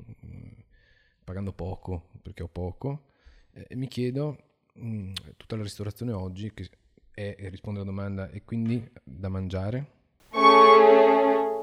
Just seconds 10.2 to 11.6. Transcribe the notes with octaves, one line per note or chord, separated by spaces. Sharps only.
A3 C#4 G#4 C#6